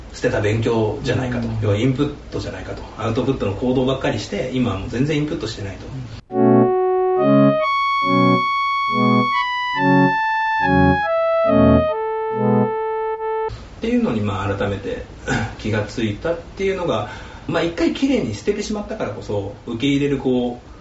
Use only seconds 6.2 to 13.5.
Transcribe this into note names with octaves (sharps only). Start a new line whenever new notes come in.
B2 A3 C#4 F#4
C#3 G#3 C#4 D#5
C#6
B2 F#3 C#4
B2 G#3 B3
B5
C#3 F#3 C#4 A5
E2 C#3 F#3 C#4 G#5
E5
E2 B2 A3 C#4 D#5
A4
B2 G#3 B3
A4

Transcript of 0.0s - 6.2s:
捨てた勉強じゃないかと、うん。要はインプットじゃないかと。アウトプットの行動ばっかりして今はもう全然インプットしてないと、っ